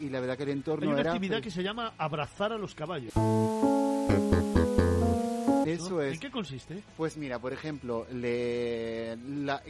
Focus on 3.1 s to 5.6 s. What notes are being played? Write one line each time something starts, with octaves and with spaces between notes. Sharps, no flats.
A2 A3
C#4
G2 G#3
F2
E2 B3
F2
A#3
C#4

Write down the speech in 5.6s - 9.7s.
Eso es. ¿En qué consiste? Pues mira, por ejemplo, le, la,